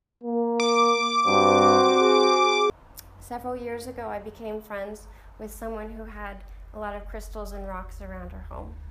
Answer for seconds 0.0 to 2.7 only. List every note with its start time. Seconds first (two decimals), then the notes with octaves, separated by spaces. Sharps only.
0.24 A#3
0.60 D6
1.26 G2 C4 F#4 C5
2.01 G#4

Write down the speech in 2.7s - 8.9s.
Several years ago, I became friends with someone who had a lot of crystals and rocks around her home.